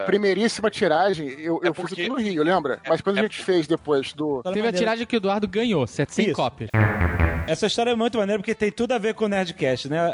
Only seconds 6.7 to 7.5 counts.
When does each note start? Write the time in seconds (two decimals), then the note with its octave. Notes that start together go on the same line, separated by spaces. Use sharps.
6.74 A2
6.80 G#2
7.00 F2
7.19 E2